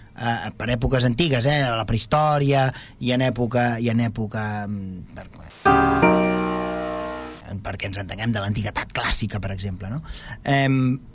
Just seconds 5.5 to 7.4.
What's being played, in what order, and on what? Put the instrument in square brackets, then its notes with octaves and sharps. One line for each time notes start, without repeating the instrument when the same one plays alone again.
[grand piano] D1 C#3 [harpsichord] G4 [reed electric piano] F#5 D#6 G6
[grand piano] B1 D7 [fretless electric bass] F#3 [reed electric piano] D#4 A#4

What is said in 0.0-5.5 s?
eh, per èpoques antigues, eh, a la prehistòria i en època, i en època mm, per,